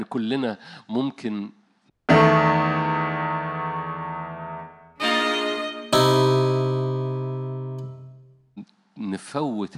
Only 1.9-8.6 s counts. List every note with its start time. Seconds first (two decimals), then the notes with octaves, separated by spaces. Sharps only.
2.09 E2 D#3 A3
5.00 G#3 A#3 D4 D#4 F4 D#5
5.93 C3 D#4 E4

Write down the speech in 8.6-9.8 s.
نفوت